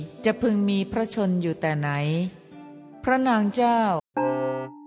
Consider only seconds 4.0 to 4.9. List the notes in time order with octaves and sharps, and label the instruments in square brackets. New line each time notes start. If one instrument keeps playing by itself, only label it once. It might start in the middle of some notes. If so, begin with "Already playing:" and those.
[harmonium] C3 [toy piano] D4 A5 A#5 [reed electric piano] C5